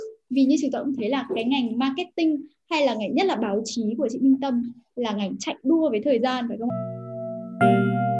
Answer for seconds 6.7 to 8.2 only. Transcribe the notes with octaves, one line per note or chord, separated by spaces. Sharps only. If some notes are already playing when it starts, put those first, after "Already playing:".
Already playing: B2 F#3 A#3 E5
B2 G3 A#3 F5